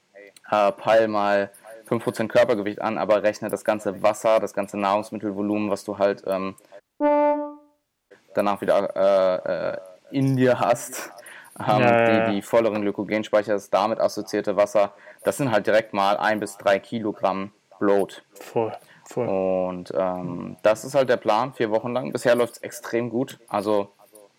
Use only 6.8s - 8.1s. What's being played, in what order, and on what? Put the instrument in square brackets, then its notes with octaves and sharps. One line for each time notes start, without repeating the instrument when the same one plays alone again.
[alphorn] D4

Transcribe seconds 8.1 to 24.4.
danach wieder äh, äh in dir hast, ähm, ja, die, die volleren Glykogenspeicher, das damit assoziierte Wasser, das sind halt direkt mal ein bis drei Kilogramm Bloat. Voll. Voll. Und ähm, das ist halt der Plan, vier Wochen lang. Bisher läuft es extrem gut. Also,